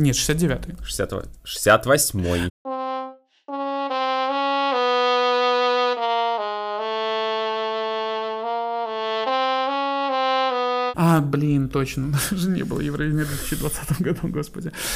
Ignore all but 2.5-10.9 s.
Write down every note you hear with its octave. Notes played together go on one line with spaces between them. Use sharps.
C4
C#4
C4
C#4
B3
A#3
G#3
A3
A#3
A3
C4
C#4
C4
B3